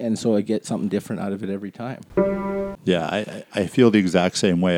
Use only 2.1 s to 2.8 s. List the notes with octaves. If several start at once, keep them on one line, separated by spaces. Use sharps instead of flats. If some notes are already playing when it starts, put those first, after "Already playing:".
G3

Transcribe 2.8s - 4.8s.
Yeah, I, I I feel the exact same way.